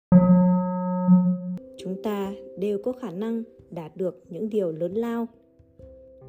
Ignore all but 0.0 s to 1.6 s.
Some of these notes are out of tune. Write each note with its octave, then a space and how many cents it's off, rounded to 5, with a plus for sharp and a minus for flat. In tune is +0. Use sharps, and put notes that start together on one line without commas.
F#3 -30